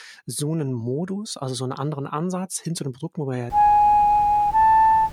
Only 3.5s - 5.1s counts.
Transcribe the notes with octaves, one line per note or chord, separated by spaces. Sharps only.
G#5
A5